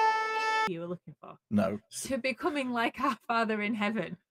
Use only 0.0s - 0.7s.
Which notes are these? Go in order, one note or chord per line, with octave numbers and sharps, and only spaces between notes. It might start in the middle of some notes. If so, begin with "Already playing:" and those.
Already playing: A4
A4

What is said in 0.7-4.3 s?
you were looking for? No. To becoming like our Father in heaven.